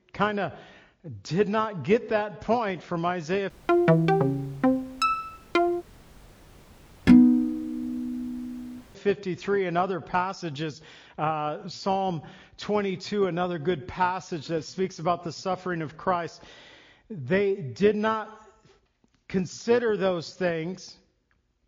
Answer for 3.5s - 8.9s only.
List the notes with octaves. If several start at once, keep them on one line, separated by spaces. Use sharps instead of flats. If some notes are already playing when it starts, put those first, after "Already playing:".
F4
E3
G4
C#3
C4
E6
F4
B3 D#4